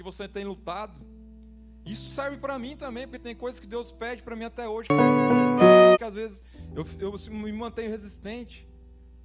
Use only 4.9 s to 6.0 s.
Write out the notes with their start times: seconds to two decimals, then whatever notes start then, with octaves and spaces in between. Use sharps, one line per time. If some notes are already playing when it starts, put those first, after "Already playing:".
Already playing: D3 C#5
4.98 B3
5.30 B3
5.60 F#3 D#5